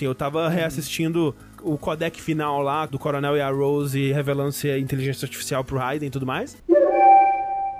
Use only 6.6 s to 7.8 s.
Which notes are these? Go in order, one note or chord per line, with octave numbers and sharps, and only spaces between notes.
F4
D5
C#5
F#4
G5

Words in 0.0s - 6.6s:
Eu tava reassistindo o codec final lá do Coronel e a Rose revelando ser a inteligência artificial pro Raiden e tudo mais.